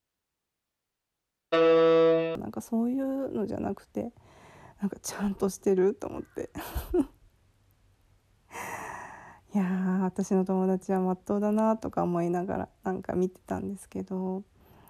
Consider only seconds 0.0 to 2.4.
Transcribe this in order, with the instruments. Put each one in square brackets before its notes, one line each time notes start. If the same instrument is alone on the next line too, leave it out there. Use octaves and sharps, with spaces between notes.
[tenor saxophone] E3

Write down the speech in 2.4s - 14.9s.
なんかそういうのじゃなくてなんかちゃんとしてると思って。いや私の友達はまっとうだなとか思いながらなんか見てたんですけど